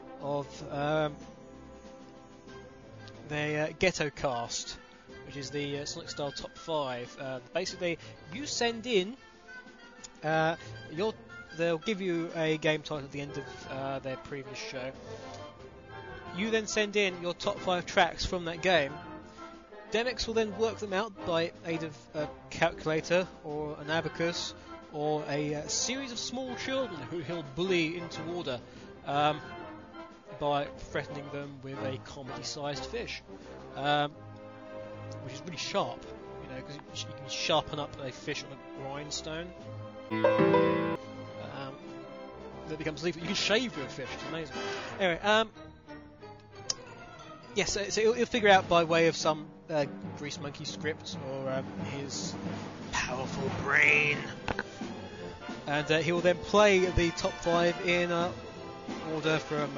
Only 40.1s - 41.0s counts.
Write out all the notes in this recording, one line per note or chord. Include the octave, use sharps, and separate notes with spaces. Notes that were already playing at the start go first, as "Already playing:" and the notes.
Already playing: A2 B4
C5
E3 G3
B4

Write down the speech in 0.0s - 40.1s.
of um, their uh, Ghetto Cast, which is the uh, Sonic Style top five. Uh, basically, you send in uh, your they'll give you a game title at the end of uh, their previous show. You then send in your top five tracks from that game. Demix will then work them out by aid of a calculator or an abacus or a uh, series of small children who he'll bully into order um, by threatening them with a comedy-sized fish, um, which is really sharp, you know, because you can sharpen up a fish on a grindstone.